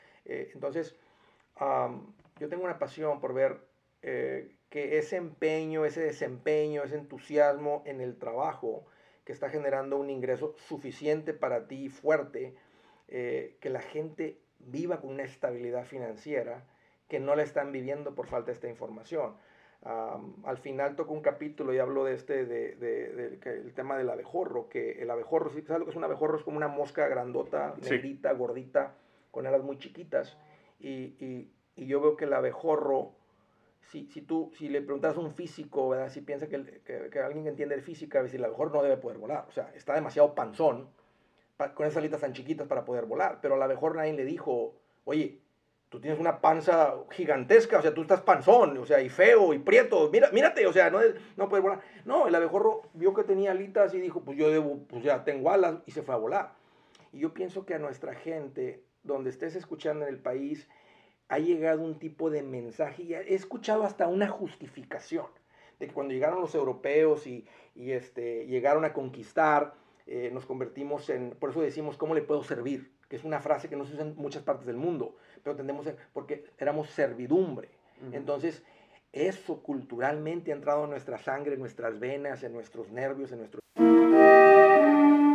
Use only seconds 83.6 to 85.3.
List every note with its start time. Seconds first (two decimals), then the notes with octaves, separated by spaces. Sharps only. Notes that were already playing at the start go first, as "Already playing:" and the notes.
83.78 A#3 E4
84.13 G4 D#5
84.79 D4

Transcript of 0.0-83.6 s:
Eh, entonces, yo tengo una pasión por ver eh, que ese empeño, ese desempeño, ese entusiasmo en el trabajo que está generando un ingreso suficiente para ti, fuerte, eh, que la gente viva con una estabilidad financiera, que no la están viviendo por falta de esta información. al final toco un capítulo y hablo de este, de, el tema del abejorro, que el abejorro, ¿sabes lo que es un abejorro? Es como una mosca grandota, negrita, gordita, con alas muy chiquitas. Y, yo veo que el abejorro, si, si tú, si le preguntas a un físico, ¿verdad? si piensa que, que, alguien que entiende de física, va a decir, el abejorro no debe poder volar, o sea, está demasiado panzón, con esas alitas tan chiquitas para poder volar, pero al abejorro nadie le dijo, oye, tú tienes una panza gigantesca, o sea, tú estás panzón, o sea, y feo, y prieto, mira, mírate, o sea, no, no puedes volar. No, el abejorro vio que tenía alitas y dijo, pues yo debo, pues ya tengo alas, y se fue a volar. Y yo pienso que a nuestra gente, donde estés escuchando en el país, ha llegado un tipo de mensaje, y he escuchado hasta una justificación, de que cuando llegaron los europeos y, y este, llegaron a conquistar, eh, nos convertimos en, por eso decimos, ¿cómo le puedo servir? Que es una frase que no se usa en muchas partes del mundo pero tendemos a, porque éramos servidumbre. Entonces, eso culturalmente ha entrado en nuestra sangre, en nuestras venas, en nuestros nervios, en nuestro